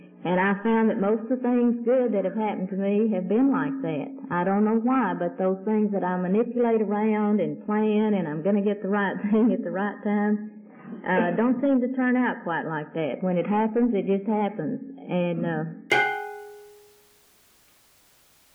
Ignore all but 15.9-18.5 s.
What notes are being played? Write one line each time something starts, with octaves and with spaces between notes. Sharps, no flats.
G#4 F#5 G5 C7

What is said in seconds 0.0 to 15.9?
And I found that most of the things good that have happened to me have been like that. I don't know why, but those things that I manipulate around and plan and I'm to get the right thing at the right time, uh, don't seem to turn out quite like that. When it happens, it just happens. And, uh,